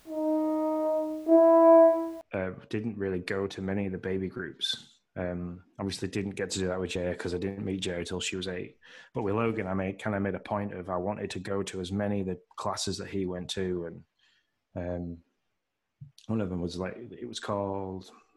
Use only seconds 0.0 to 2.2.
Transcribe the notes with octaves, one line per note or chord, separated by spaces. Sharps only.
D#4
E4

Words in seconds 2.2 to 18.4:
Uh, didn't really go to many of the baby groups. Um, obviously, didn't get to do that with Jaya because I didn't meet Jaya until she was eight. But with Logan, I made kind of made a point of I wanted to go to as many of the classes that he went to, and um, one of them was like it was called